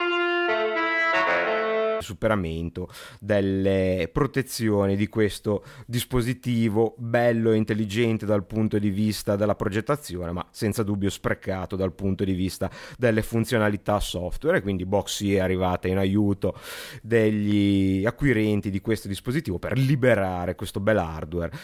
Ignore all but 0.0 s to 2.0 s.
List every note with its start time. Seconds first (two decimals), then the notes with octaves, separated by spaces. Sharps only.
0.01 F4
0.48 A3
0.76 E4
1.13 F#3
1.27 F2
1.47 A3